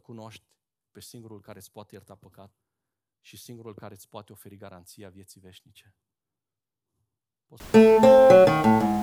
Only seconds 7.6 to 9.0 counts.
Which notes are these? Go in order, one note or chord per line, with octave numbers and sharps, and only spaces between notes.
A3
C4
F#3
D#3
A2
G#2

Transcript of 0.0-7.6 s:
cunoști pe singurul care îți poate ierta păcat și singurul care îți poate oferi garanția vieții veșnice? Poți